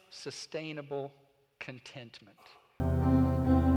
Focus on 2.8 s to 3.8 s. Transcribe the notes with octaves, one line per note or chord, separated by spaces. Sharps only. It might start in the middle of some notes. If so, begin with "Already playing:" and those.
Already playing: E2 C3
C4
E2 C4